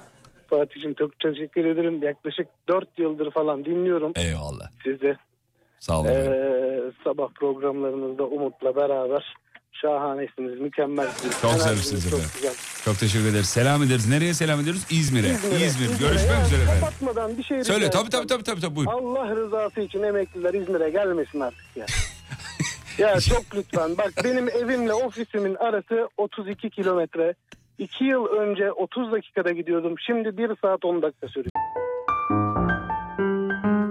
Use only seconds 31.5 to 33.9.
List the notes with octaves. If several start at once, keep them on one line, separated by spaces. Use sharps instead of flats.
A5
B4
D6
G#2
A#1
G6
A5
G3
G6
G#3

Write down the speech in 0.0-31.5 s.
Fatih'im çok teşekkür ederim. Yaklaşık 4 yıldır falan dinliyorum Eyvallah. sizi. Sağ olun. Ee, sabah programlarınızda Umut'la beraber şahanesiniz, mükemmelsiniz. Çok zarifsiniz çok efendim. güzel. Çok teşekkür ederiz. Selam ederiz. Nereye selam ediyoruz? İzmir'e. İzmir'e, İzmir. İzmir'e. Görüşmek Yani üzere efendim. Kapatmadan bir şey Söyle tabii tabii tabii tabii, tabii buyurun. Allah rızası için emekliler İzmir'e gelmesin artık ya. ya çok lütfen. Bak benim evimle ofisimin arası 32 kilometre. 2 yıl önce 30 dakikada gidiyordum. Şimdi 1 saat 10 dakika sürüyor.